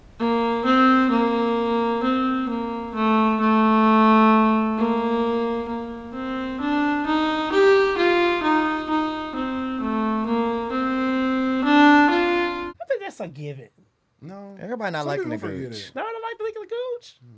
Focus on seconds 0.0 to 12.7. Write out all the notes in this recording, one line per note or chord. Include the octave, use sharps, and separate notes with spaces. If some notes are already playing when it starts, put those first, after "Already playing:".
A#3
C4
A#3
C4
A#3
A3
A3
A#3
A#3
C4
D4
D#4
G4
F4
D#4
D#4
C4
A3
A#3
C4
D4
F4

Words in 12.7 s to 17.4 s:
I think that's a given. No. Everybody not Some liking the people forget gooch. it. No, I don't like to lick the gooch.